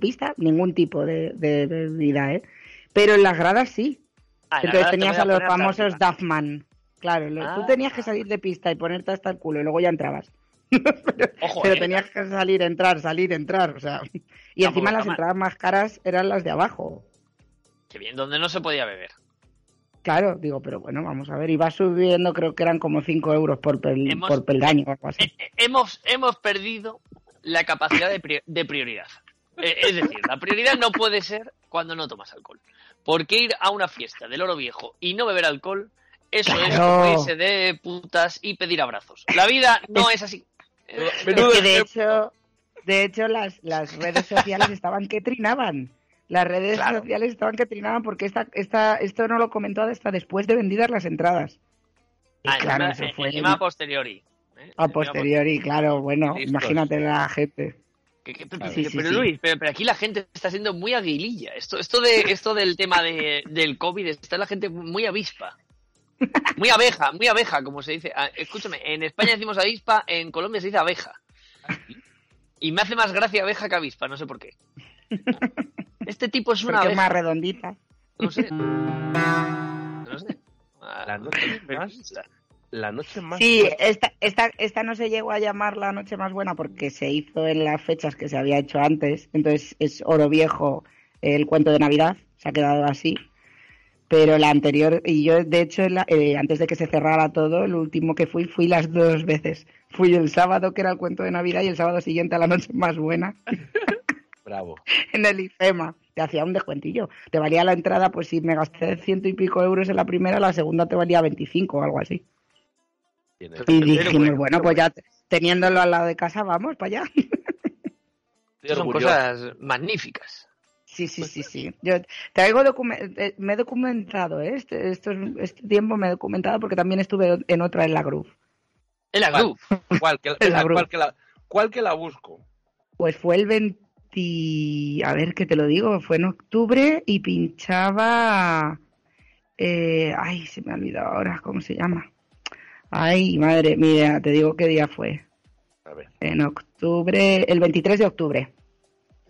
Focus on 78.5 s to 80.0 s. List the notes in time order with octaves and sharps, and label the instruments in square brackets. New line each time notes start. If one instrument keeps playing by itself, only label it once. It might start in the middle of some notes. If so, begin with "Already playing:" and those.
Already playing: [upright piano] D#3
C3
D#3
[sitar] E3 [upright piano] F#4